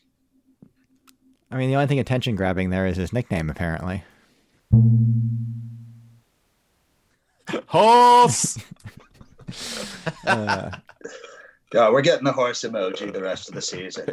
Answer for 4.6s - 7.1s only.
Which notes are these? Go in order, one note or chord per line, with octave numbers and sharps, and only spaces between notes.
A#2 A3